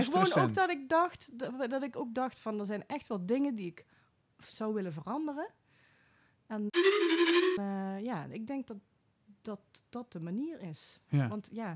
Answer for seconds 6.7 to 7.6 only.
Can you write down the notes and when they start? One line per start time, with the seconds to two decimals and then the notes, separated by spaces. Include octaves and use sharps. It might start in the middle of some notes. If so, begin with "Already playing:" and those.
6.75 F4
6.83 G4
6.91 G#4
7.00 F4
7.09 E4
7.17 F4
7.25 E4
7.33 F4
7.41 F#4